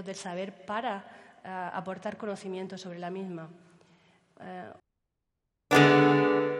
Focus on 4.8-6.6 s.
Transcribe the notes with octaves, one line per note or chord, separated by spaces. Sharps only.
D3 G#3 B3 D4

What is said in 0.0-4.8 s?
del saber para aportar conocimiento sobre la misma. Eh,